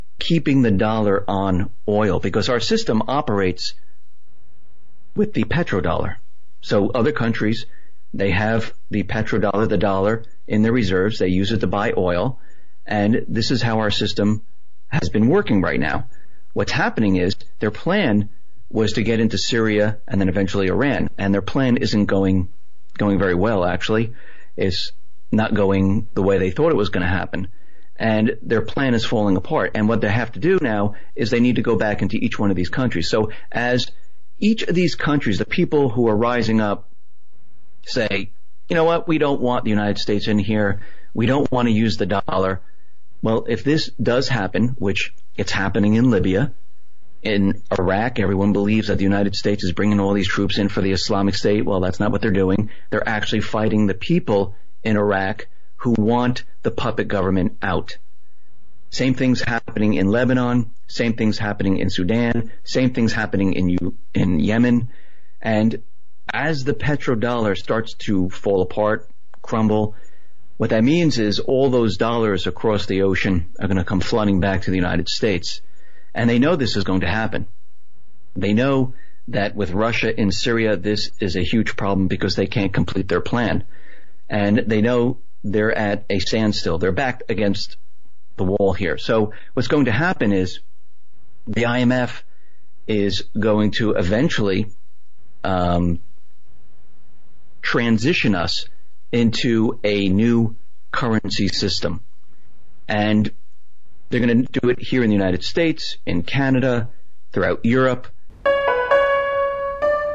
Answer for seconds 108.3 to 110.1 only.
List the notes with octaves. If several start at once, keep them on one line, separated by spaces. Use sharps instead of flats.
C#5
B4
C#5
D5